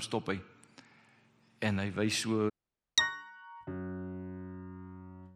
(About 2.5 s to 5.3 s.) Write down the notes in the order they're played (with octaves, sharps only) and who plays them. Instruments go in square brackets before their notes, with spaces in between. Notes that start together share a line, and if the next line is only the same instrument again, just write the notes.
[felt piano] A#5 C#6 F#6 [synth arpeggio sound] A#6
[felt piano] F#2